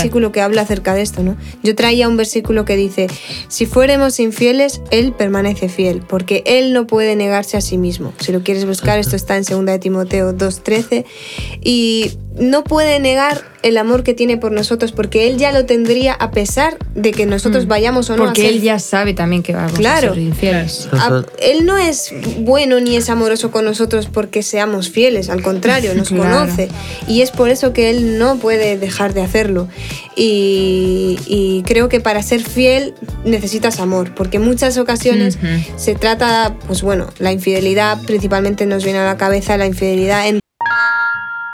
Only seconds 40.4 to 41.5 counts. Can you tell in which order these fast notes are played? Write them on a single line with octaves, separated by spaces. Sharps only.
A#5 G#6 F6